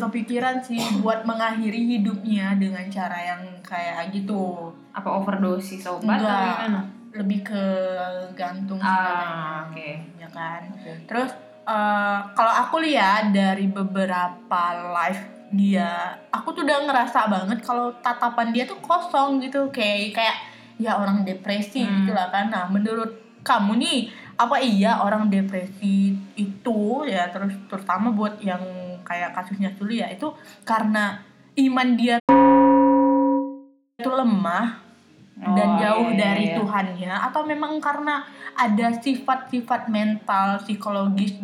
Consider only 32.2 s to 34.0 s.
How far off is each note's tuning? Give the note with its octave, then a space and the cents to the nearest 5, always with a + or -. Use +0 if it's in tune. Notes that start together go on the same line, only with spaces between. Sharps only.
C#4 +0 C5 +0 B5 -45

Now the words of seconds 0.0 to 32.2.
kepikiran sih buat mengakhiri hidupnya dengan cara yang kayak gitu apa overdosis obat atau gimana? lebih ke gantung. Ah, oke. ya kan terus eh, kalau aku lihat dari beberapa live dia aku tuh udah ngerasa banget kalau tatapan dia tuh kosong gitu. Kayak kayak ya orang depresi Hmm. gitu lah kan. Nah menurut kamu nih apa iya orang depresi itu ya terus terutama buat yang kayak kasusnya Suli ya itu karena iman dia